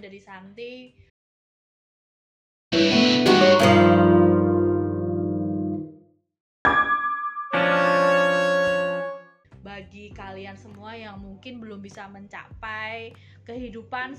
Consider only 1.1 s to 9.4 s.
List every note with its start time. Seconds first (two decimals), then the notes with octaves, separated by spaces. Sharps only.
2.73 D2 G2 E4 B4 C#5
2.90 C3 A3 B3 D4 B4
3.26 G2 G#3 D#4 F#4 G4
3.41 C#5
3.59 G2 D#3 F3
6.65 D6 G#6
7.53 F3 C#4 D4 C#5